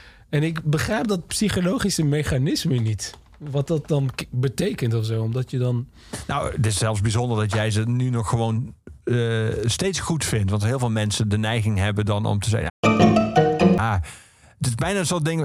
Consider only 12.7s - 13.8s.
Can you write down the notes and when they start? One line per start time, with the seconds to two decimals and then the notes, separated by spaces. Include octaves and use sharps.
12.84 A2 D4 D6 D#6
13.00 A1 G#2 F4 C#6
13.16 E5
13.36 D#3 F#5
13.60 F#2 F3 G#5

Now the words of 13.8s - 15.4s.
Ah, het is bijna zo'n ding.